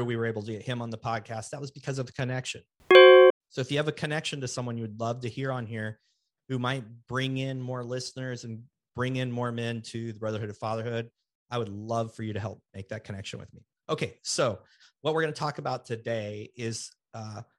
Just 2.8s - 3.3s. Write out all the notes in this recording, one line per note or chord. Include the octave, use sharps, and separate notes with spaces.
F#4 C5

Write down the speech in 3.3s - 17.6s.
So if you have a connection to someone you'd love to hear on here, who might bring in more listeners and bring in more men to the Brotherhood of Fatherhood, I would love for you to help make that connection with me. Okay, so what we're going to talk about today is uh,